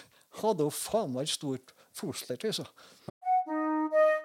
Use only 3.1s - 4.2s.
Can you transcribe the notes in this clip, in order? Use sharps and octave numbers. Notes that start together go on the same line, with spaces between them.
F#5
D#4
D#5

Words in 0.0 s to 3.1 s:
hadde jo faen meg et stort foster til seg.